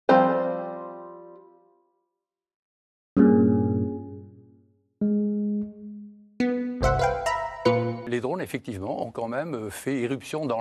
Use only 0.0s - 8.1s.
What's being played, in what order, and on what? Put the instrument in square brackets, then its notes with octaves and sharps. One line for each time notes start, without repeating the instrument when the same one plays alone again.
[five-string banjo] F3 G3 C4 C5
[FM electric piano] G2 A#2 [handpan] C#4 G#4
[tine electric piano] G#3
[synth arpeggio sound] B3
G1 C2 C5 E5 F#5
B4 F5 G5
E5 A#5 B5
A#2 F4 B4 C#7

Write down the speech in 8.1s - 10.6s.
les drones, effectivement, ont quand même euh, fait irruption dans